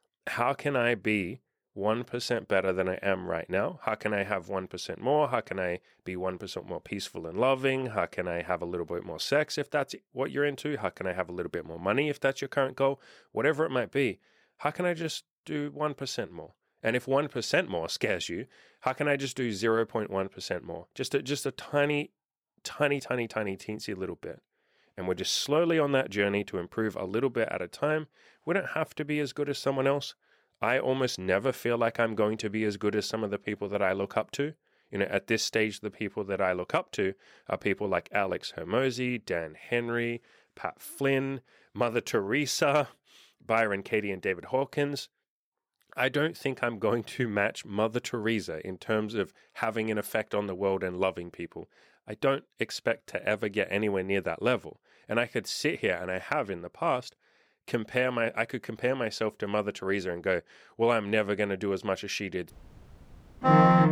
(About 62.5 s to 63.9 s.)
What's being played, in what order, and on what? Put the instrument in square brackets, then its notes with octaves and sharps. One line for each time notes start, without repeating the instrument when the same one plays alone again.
[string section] D#3 F3 [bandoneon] C4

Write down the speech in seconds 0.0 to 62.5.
how can I be 1% better than I am right now? How can I have 1% more? How can I be 1% more peaceful and loving? How can I have a little bit more sex if that's what you're into? How can I have a little bit more money if that's your current goal? Whatever it might be, how can I just do 1% more? And if 1% more scares you, how can I just do 0.1% more? Just a, just a tiny, tiny, tiny, tiny, teensy little bit. And we're just slowly on that journey to improve a little bit at a time. We don't have to be as good as someone else. I almost never feel like I'm going to be as good as some of the people that I look up to. You know, at this stage, the people that I look up to are people like Alex Hormozi, Dan Henry, Pat Flynn, Mother Teresa, Byron Katie, and David Hawkins. I don't think I'm going to match Mother Teresa in terms of having an effect on the world and loving people. I don't expect to ever get anywhere near that level. And I could sit here, and I have in the past, compare my I could compare myself to Mother Teresa and go, well, I'm never going to do as much as she did.